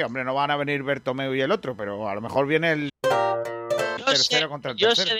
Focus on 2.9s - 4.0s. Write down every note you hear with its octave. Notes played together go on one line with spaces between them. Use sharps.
C5
A#2 G4 A#4
A#2
D5
A3 A4 C5